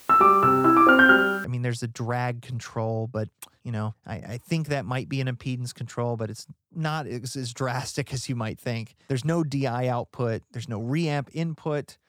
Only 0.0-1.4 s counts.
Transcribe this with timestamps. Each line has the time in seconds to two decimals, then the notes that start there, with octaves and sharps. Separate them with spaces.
0.09 E6
0.20 G3 D6
0.43 C3 E6
0.64 E4 E6
0.77 D6
0.87 C4 F6
0.99 G6
1.09 G3 F6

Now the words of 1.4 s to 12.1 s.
I mean, there's a drag control, but you know, I, I think that might be an impedance control, but it's not as, as drastic as you might think. There's no DI output, there's no reamp input.